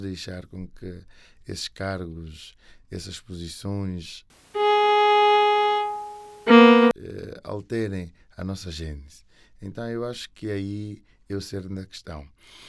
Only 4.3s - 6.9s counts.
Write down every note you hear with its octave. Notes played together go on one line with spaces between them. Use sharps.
G#4
A#3 B3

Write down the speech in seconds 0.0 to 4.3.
deixar com que esses cargos, essas posições